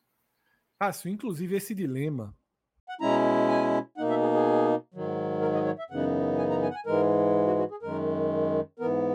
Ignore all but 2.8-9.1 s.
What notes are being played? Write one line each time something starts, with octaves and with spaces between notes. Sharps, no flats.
F#5
B2 G#3 C#4 E4 A#5
G#5
B2 A#3 D#4 F#5
E5
G#4
G#4
G#2 D#3 F#3
A#4
D#5
C#5
E5
F#2 C#3 E3 B3 D#4 F#5
G#5
A#5
G#5
F#5
G#5
G#2 E3 G#3 A#4
F#4
F#4
G#4
F#2 D#3 G#3 A#4
G#2 E3 B3 A#4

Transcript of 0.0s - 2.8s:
Cássio, inclusive esse dilema